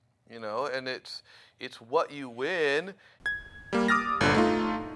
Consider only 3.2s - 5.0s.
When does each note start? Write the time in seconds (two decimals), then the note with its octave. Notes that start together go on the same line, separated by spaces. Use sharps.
3.26 G#6
3.73 G3 A#3
3.88 D6 D#6 F6 A6 A#6
4.21 G1 A#2 D3
4.34 A3 D#4 F4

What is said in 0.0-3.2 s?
You know, and it's it's what you win